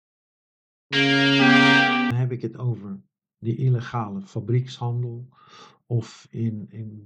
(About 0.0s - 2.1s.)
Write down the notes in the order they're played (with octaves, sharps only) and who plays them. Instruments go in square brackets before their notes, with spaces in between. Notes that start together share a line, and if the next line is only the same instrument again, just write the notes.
[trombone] C#3 [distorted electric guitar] A#3
[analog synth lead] B3 [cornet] G4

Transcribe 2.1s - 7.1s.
heb ik het over die illegale fabriekshandel, of in, in